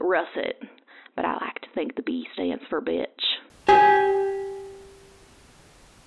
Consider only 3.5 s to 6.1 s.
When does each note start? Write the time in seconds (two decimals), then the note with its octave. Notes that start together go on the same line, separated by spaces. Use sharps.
3.69 G4 G#5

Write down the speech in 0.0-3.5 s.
Russet. But I like to think the B stands for bitch.